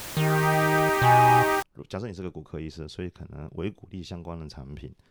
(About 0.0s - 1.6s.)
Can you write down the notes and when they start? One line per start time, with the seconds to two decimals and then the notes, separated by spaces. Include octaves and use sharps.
0.17 D#3 D#4 G4
1.02 B2 D#5 G#5 C#6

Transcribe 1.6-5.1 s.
假设你是个骨科医师，所以可能微骨力相关的产品